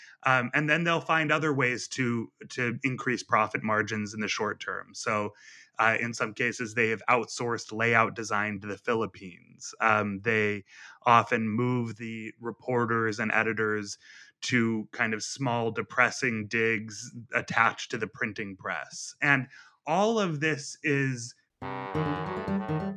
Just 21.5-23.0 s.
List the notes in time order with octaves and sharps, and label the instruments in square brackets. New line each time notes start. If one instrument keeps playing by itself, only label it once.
[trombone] G2 [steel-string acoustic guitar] C3
[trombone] F#2 [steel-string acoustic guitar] D#3
[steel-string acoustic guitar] D3
D#3
[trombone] G2 [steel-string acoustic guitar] F#3
[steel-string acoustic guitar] A3
G3
[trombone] A2
[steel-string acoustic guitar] D#3
G3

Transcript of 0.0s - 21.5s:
Um, and then they'll find other ways to to increase profit margins in the short term. So, uh, in some cases, they have outsourced layout design to the Philippines. Um, they often move the reporters and editors to kind of small, depressing digs attached to the printing press, and all of this is